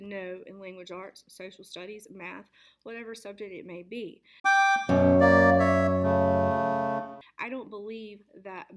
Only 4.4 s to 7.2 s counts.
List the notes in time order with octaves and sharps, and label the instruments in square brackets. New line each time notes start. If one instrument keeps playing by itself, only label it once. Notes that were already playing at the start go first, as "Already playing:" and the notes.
[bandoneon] G5 D6
[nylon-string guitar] F#2 [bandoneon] B2
[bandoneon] A#3 D5
C#5 E5
C#3 A3